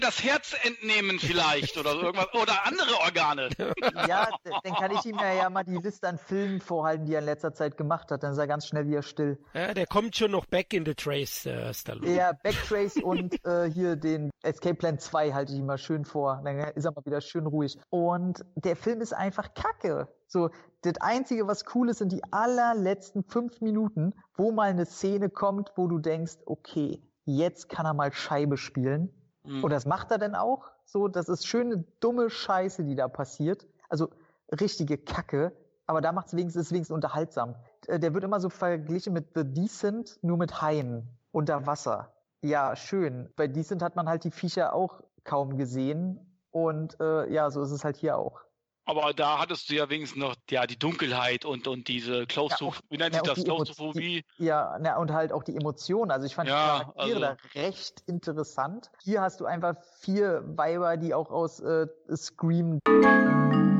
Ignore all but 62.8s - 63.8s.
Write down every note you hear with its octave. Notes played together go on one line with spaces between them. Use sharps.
G#3 B3 C#4 D#4 A4
C5 E5 G#5 C#6 G#6
D3 A#3
G3 D#4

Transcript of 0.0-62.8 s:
das Herz entnehmen vielleicht oder irgendwas oder andere Organe. Ja, dann kann ich ihm ja, ja mal die Liste an Filmen vorhalten, die er in letzter Zeit gemacht hat. Dann ist er ganz schnell wieder still. Ja, der kommt schon noch back in the trace, äh, Stallone. Ja, Backtrace und äh, hier den Escape Plan 2 halte ich ihm mal schön vor. Dann ist er mal wieder schön ruhig. Und der Film ist einfach kacke. So, das Einzige, was cool ist, sind die allerletzten fünf Minuten, wo mal eine Szene kommt, wo du denkst, okay, jetzt kann er mal Scheibe spielen. Mhm. Und das macht er dann auch. So, das ist schöne, dumme Scheiße, die da passiert. Also richtige Kacke. Aber da macht es wenigstens, wenigstens unterhaltsam. Äh, der wird immer so verglichen mit The Decent, nur mit Haien unter Wasser. Ja, schön. Bei Decent hat man halt die Viecher auch kaum gesehen. Und äh, ja, so ist es halt hier auch. Aber da hattest du ja wenigstens noch ja, die Dunkelheit und, und diese Klaustrophobie, ja, wie nennt sich das, Klaustrophobie? Ja, na, und halt auch die Emotionen. Also ich fand ja, die Charaktere also, da recht interessant. Hier hast du einfach vier Weiber, die auch aus äh, Scream